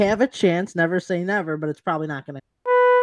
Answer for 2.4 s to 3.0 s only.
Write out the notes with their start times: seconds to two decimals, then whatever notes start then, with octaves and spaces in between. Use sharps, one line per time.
2.67 B4